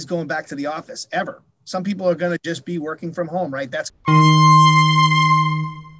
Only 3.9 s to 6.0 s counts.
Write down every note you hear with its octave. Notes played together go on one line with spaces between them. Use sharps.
D#3 C6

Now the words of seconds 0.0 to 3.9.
going back to the office ever. Some people are going to just be working from home, right? That's